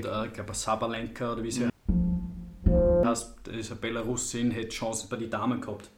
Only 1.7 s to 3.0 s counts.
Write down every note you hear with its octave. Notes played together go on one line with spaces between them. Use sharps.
F3
D#3 F3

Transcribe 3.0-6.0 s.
heißt, eine Belarusin, hätte Chancen bei den Damen gehabt.